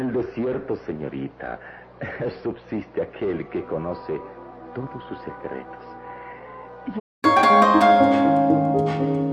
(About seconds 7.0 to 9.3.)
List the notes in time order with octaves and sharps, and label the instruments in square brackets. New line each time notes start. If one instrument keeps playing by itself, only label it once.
[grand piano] D#4 [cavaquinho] C#5 F5
[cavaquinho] G5
C#5 F5
[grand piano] G#3
[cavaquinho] C5 D#5
[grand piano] D#4
[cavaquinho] C#5 F5
[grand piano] C#4
D#3
D#3
G#4
C#4